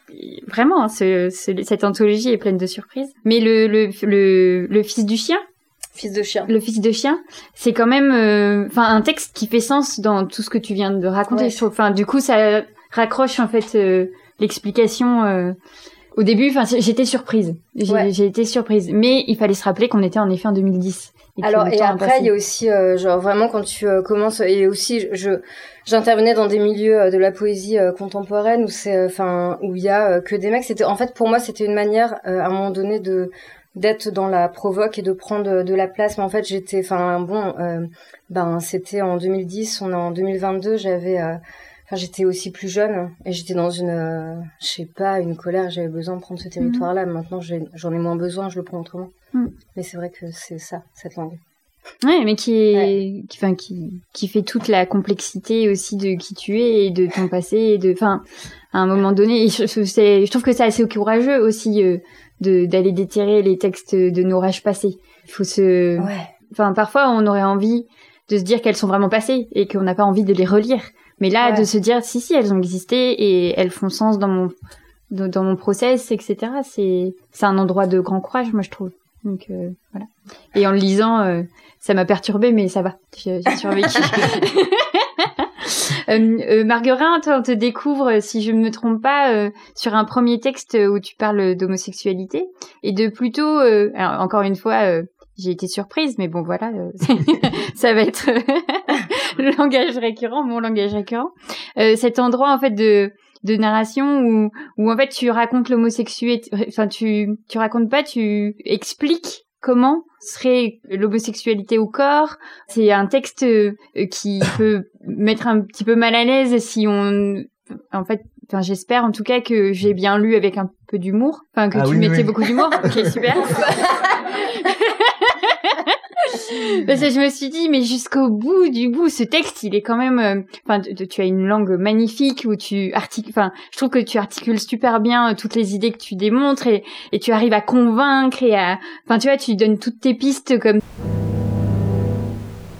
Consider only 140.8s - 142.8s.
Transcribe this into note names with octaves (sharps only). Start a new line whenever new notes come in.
G#1 D#2 E3 G3 A#3